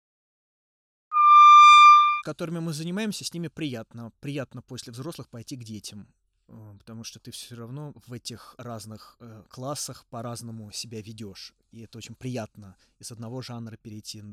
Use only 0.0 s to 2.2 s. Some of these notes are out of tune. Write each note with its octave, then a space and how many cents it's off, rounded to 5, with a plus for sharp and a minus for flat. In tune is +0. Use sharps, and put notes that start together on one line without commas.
D6 +25